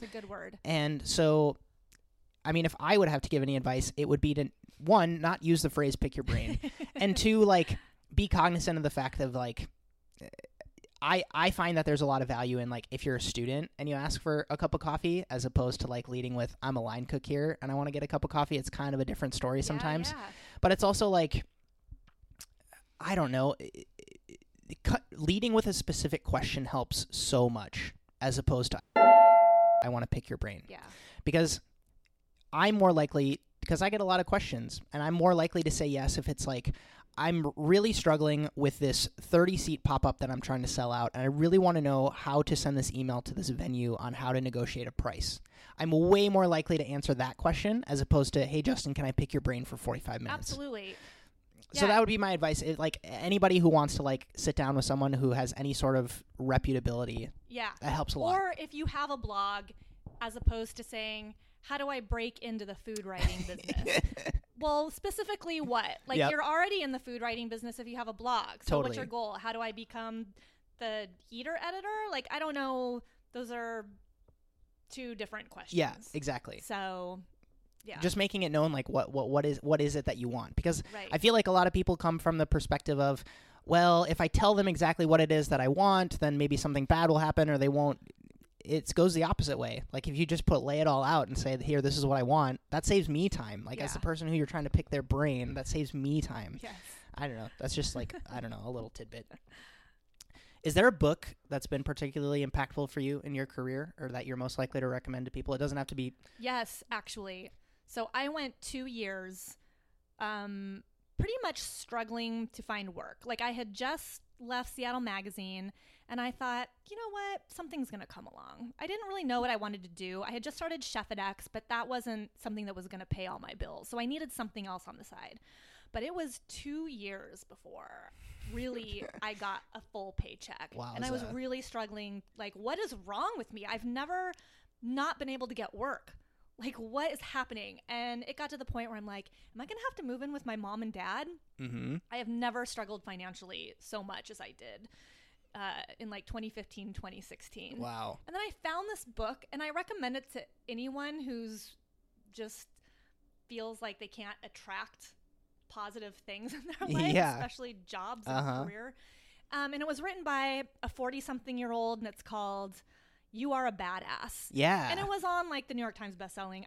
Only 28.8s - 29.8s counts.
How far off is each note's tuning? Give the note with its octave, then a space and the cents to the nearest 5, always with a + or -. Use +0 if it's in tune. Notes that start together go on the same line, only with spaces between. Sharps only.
F5 -40 A5 +0